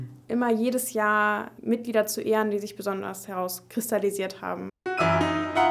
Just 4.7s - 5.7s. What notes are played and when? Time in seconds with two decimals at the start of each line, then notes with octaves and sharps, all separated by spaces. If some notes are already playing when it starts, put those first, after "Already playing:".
4.86 F#4
4.97 F#2 E3 E5 E6 D#7
5.21 D#4
5.55 E4 F4 F#5 A#5 D#6